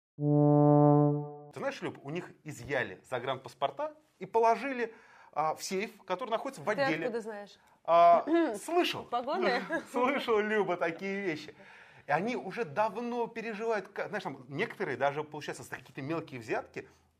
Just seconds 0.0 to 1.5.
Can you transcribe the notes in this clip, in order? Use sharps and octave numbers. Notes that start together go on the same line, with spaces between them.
D3